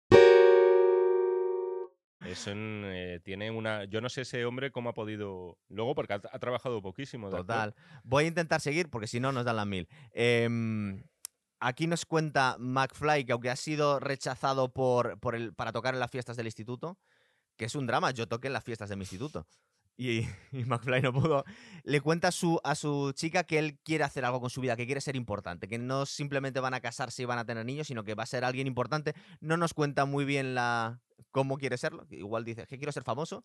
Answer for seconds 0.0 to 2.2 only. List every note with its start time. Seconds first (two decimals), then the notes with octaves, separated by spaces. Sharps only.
0.12 F#4 G4 A#4 C#5